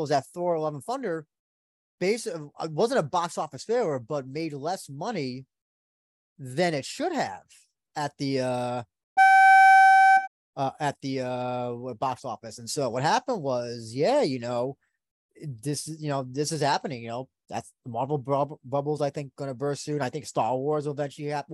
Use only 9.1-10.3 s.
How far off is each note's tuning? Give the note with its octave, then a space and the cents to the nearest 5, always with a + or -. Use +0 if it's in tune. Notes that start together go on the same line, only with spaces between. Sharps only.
G5 -30